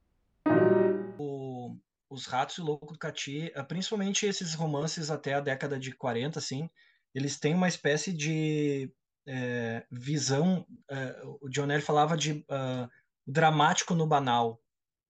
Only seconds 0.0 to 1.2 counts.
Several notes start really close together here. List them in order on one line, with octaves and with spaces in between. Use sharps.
D#4 A#2 F#3 G3